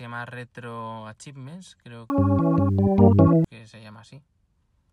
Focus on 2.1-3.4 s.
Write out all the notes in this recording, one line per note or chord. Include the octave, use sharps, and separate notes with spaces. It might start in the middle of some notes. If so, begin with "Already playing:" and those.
Already playing: C#4
G2
E3
G2
G3
G2 A#3
E3 C#4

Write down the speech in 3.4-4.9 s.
que se llama así.